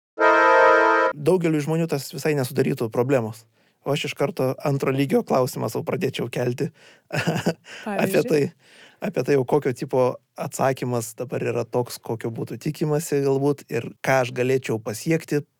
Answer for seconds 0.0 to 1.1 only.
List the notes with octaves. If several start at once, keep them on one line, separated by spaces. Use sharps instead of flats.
E4 A4 A#4 C5 D#5